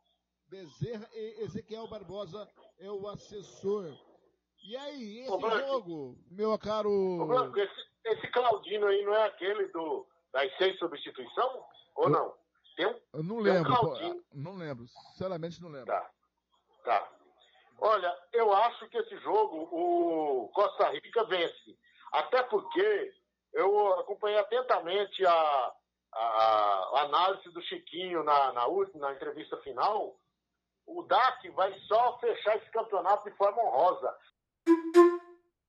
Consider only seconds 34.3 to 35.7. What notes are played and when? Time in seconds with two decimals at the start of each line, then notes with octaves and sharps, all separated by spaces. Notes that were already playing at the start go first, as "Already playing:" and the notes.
34.67 E4
34.95 F4